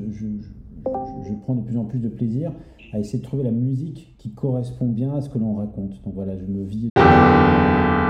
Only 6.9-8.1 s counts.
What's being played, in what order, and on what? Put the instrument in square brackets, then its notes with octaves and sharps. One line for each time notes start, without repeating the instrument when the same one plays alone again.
[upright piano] F#1 E2 D3 G4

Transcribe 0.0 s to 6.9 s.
je, je, prends de plus en plus de plaisir à essayer de trouver la musique qui correspond bien à ce que l'on raconte. Donc voilà, je me vis